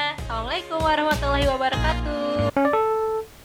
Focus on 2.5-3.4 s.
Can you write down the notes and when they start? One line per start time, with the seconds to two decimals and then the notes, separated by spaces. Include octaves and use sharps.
2.57 C#4
2.65 D5
2.73 A4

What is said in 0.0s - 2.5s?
Assalamualaikum warahmatullahi wabarakatuh.